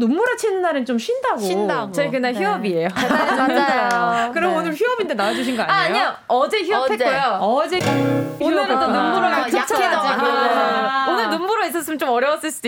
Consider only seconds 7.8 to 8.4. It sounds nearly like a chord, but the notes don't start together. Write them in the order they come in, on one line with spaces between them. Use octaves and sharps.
D#3 B2 C#4